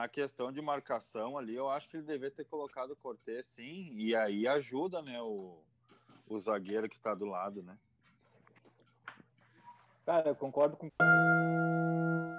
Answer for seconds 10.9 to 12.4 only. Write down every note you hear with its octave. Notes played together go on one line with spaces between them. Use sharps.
E3 F5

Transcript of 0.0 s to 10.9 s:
na questão de marcação ali, eu acho que ele deveria ter colocado o Cortez, sim, e aí ajuda, né, o, o zagueiro que está do lado, né? Cara, eu concordo com